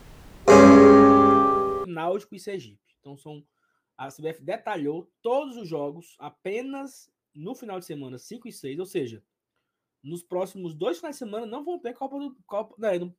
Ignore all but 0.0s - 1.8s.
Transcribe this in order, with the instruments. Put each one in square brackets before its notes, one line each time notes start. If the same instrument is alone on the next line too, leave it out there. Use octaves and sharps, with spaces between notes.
[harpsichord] G2 G#3 C#4 [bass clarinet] G4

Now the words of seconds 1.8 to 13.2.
Náutico e Sergipe. Então são. A CBF detalhou todos os jogos apenas no final de semana 5 e 6, ou seja, nos próximos dois finais de semana não vão ter Copa do. Copa, né, no,